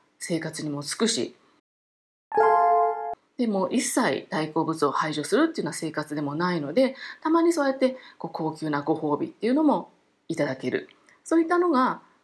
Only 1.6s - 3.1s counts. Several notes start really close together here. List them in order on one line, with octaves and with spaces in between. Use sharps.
A5 G#5 A4 F5 C6